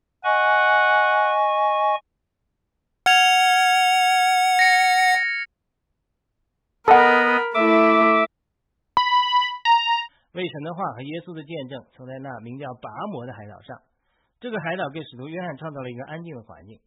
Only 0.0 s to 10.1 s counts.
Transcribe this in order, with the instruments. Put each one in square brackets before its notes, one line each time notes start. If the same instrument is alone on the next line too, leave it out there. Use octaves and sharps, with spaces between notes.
[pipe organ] D#5 G#5 C#6 [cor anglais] F#5
[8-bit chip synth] F#5 [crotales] F6 G#6 F7
[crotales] A#6 C#7
[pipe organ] B3 D#5 [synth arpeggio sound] A4 F#5 [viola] A#4 B5
[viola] A3 E4 [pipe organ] E5 D6
[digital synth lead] B5
A#5